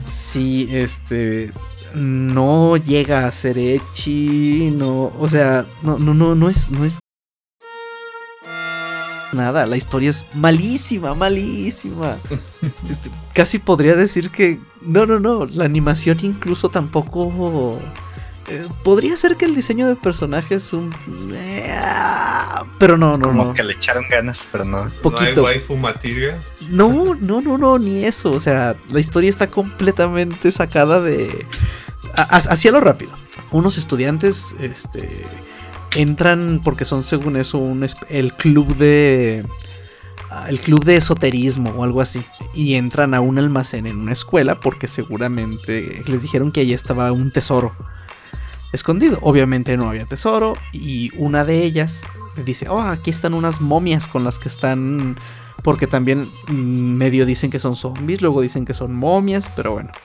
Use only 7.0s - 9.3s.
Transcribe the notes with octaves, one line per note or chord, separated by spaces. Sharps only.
A#4
E3 F5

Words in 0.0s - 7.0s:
Sí, este no llega a ser Echi, no, o sea, no, no, no, no es, no es